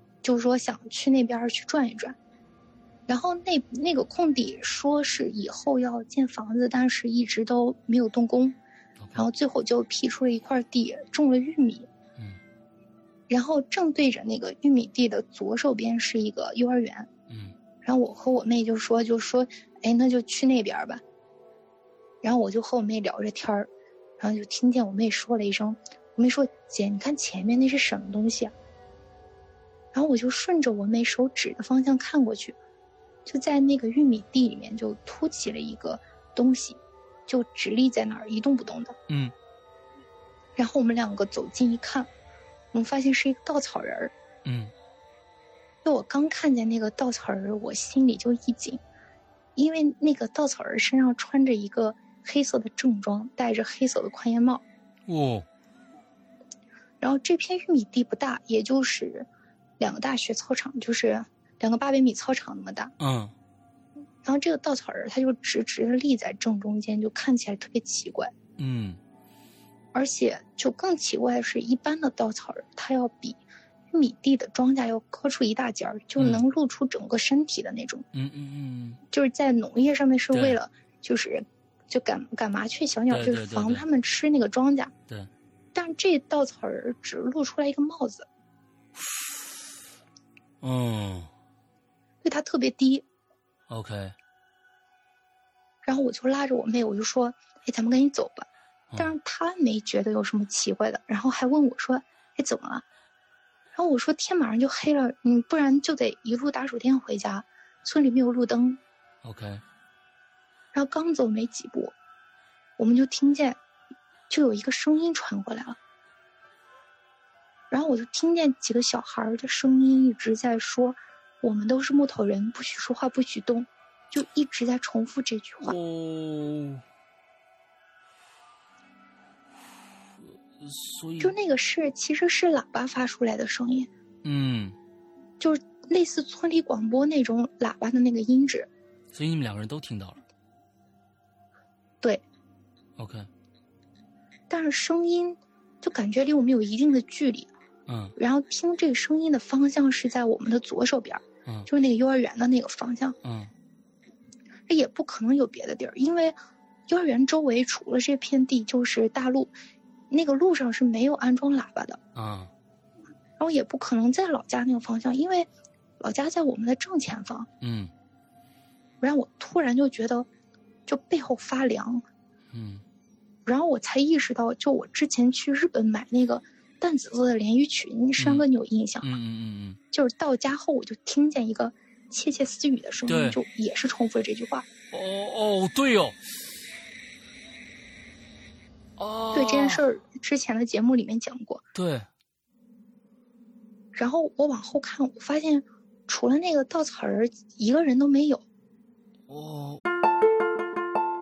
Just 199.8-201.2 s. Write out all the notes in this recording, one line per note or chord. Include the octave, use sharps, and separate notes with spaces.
F4
A5
A4
F4
F4
F4
A5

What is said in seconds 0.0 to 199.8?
就说想去那边去转一转。然后那那个空地说是以后要建房子，但是一直都没有动工，然后最后就辟出了一块地，种了玉米。嗯，然后正对着那个玉米地的左手边是一个幼儿园。嗯，然后我和我妹就说就说，哎，那就去那边吧。然后我就和我妹聊着天儿，然后就听见我妹说了一声，我妹说：“姐，你看前面那是什么东西啊？”然后我就顺着我妹手指的方向看过去。就在那个玉米地里面，就凸起了一个东西，就直立在那儿一动不动的。嗯。然后我们两个走近一看，我们发现是一个稻草人儿。嗯。就我刚看见那个稻草人，我心里就一紧，因为那个稻草人身上穿着一个黑色的正装，戴着黑色的宽檐帽。哦。然后这片玉米地不大，也就是两个大学操场，就是两个八百米操场那么大。嗯。然后这个稻草人，他就直直的立在正中间，就看起来特别奇怪。嗯。而且就更奇怪的是，一般的稻草人，他要比玉米地的庄稼要高出一大截儿，就能露出整个身体的那种。嗯嗯嗯。就是在农业上面是为了，就是就赶赶麻雀、小鸟，就是防他们吃那个庄稼。对。但这稻草人只露出来一个帽子。嗯。对他特别低。OK。然后我就拉着我妹，我就说：“哎，咱们赶紧走吧。”但是他没觉得有什么奇怪的，然后还问我说：“哎，怎么了？”然后我说：“天马上就黑了，嗯不然就得一路打手电回家，村里没有路灯。” OK。然后刚走没几步，我们就听见，就有一个声音传过来了。然后我就听见几个小孩的声音一直在说：“我们都是木头人，不许说话，不许动。”就一直在重复这句话。哦。所以，就那个是，其实是喇叭发出来的声音，嗯，就是类似村里广播那种喇叭的那个音质。所以你们两个人都听到了，对，OK。但是声音就感觉离我们有一定的距离，嗯。然后听这个声音的方向是在我们的左手边，嗯，就是那个幼儿园的那个方向，嗯。这也不可能有别的地儿，因为幼儿园周围除了这片地就是大路。那个路上是没有安装喇叭的啊，然后也不可能在老家那个方向，因为老家在我们的正前方。嗯，然后我突然就觉得，就背后发凉。嗯，然后我才意识到，就我之前去日本买那个淡紫色的连衣裙，山哥你有印象吗？嗯嗯嗯就是到家后我就听见一个窃窃私语的声音，就也是重复了这句话。哦哦，对哦。哦，对这件事儿，之前的节目里面讲过。对。然后我往后看，我发现除了那个稻草人，一个人都没有。哦。